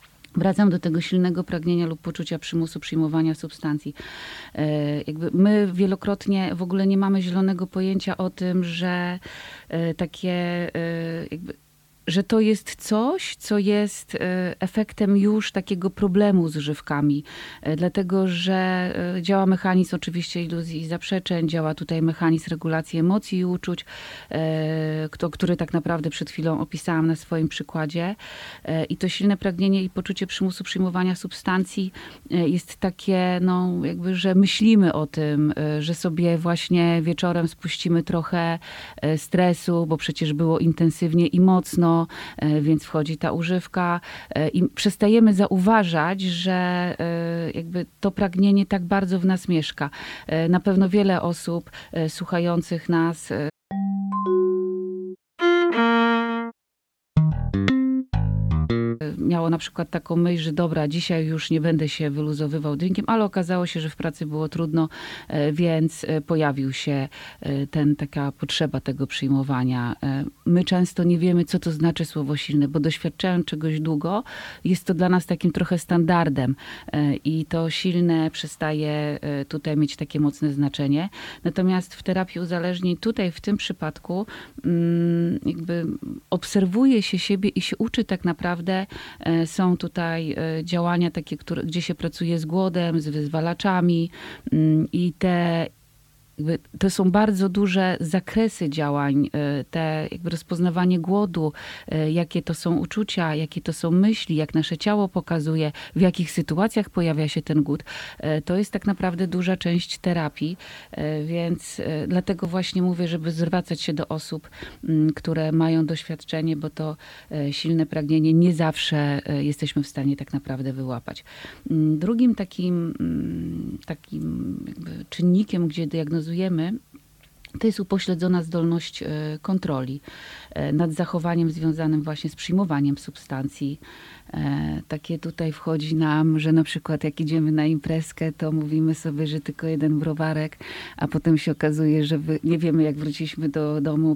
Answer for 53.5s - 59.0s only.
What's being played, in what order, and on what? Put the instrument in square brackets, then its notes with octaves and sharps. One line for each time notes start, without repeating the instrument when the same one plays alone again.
[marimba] G3
C6
F#4
[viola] F4
A#3
[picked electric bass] D#3
E1
G2
C4
G#1
D#2
A#2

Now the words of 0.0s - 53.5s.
Wracam do tego silnego pragnienia lub poczucia przymusu przyjmowania substancji. E, jakby my wielokrotnie w ogóle nie mamy zielonego pojęcia o tym, że e, takie e, jakby że to jest coś, co jest e, efektem już takiego problemu z żywkami, e, dlatego że e, działa mechanizm oczywiście iluzji i zaprzeczeń, działa tutaj mechanizm regulacji emocji i uczuć, który tak naprawdę przed chwilą opisałam na swoim przykładzie. I to silne pragnienie i poczucie przymusu przyjmowania substancji jest takie, no jakby, że myślimy o tym, że sobie właśnie wieczorem spuścimy trochę stresu, bo przecież było intensywnie i mocno, E, więc wchodzi ta używka e, i przestajemy zauważać, że e, jakby to pragnienie tak bardzo w nas mieszka. Na pewno wiele osób słuchających nas